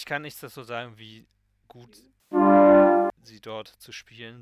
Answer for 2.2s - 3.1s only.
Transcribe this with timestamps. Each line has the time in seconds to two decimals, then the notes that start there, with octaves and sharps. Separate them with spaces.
2.34 G3 D4 F4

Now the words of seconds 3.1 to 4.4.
sie dort zu spielen